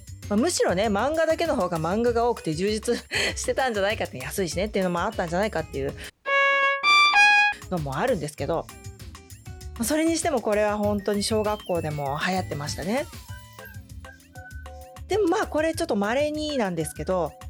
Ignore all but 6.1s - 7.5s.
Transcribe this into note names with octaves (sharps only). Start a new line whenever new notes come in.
C#5
D6
G#5